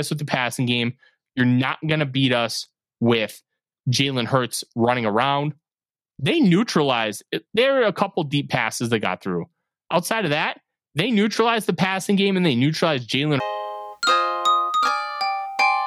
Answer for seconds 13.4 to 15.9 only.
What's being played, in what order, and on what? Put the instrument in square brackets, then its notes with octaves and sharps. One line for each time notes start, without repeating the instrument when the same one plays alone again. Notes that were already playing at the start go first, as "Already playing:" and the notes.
Already playing: [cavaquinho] G#4 C5 D#5
[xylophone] F6
[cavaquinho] F4 C5 D#5 G#5 [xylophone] D#6
[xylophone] D#6
D#6
[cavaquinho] D5 G#5 D6 [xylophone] F6
[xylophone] G5
[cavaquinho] D5 G#5 C6 [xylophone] G5